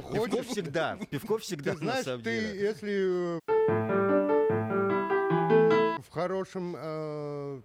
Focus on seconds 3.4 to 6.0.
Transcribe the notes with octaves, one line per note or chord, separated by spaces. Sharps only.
A4
A2
G3
D4
A4
A2
G3
E4
G4
E3
A3
E4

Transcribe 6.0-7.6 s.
э, в хорошем э,